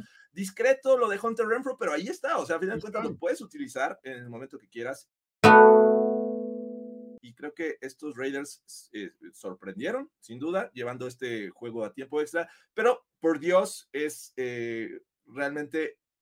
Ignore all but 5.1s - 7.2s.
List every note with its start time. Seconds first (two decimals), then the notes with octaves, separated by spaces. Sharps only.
5.44 A3 B3 F#4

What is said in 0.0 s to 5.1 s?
Mm. Discreto lo de Hunter Renfro, pero ahí está. O sea, a final de cuentas lo puedes utilizar en el momento que quieras.